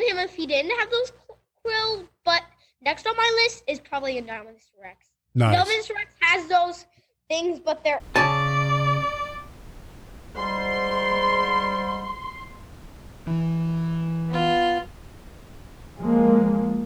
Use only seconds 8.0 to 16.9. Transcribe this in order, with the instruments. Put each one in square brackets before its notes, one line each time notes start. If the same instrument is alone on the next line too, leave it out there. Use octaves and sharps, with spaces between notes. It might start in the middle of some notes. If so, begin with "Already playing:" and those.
[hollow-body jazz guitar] C#3 G#5 A5 [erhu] D5
[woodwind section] G#2 G3 [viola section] C6
[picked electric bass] E3
[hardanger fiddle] B3 F4
[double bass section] F3 G#3 A#3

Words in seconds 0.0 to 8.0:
on him if he didn't have those quills, but next on my list is probably Indominus Rex. Nice. Indominus Rex has those things, but they're